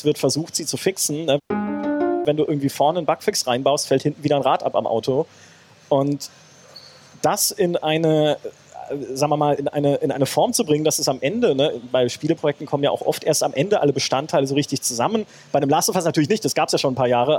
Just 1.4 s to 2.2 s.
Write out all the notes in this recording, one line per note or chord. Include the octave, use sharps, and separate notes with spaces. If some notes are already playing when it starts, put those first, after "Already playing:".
G#3
D4
D4
F4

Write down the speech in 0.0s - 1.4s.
wird versucht, sie zu fixen. Ne?